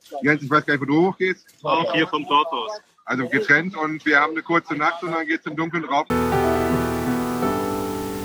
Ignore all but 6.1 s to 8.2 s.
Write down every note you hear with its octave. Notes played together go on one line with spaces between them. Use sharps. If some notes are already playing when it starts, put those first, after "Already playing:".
Already playing: E2 B2 B3 A4
E2 B2 B3 G4
E4
E4
E2 B2 B3
E2 B2 B3
A1 G2 E3 G3 A4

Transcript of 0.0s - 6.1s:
Jens, ich weiß gar nicht, wo du hochgehst. Auch hier vom Torfhaus. Also getrennt und wir haben eine kurze Nacht und dann geht es im Dunkeln rauf.